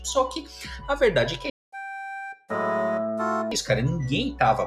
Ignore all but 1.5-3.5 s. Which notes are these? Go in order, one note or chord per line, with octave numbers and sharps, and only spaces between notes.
G5
A2 F#3 G#3 D#5
F4 F#4 A4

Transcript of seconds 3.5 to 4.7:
isso, cara. Ninguém estava